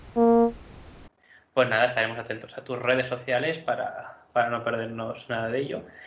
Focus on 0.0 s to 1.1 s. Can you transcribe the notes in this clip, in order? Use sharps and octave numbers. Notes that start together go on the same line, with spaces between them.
A#3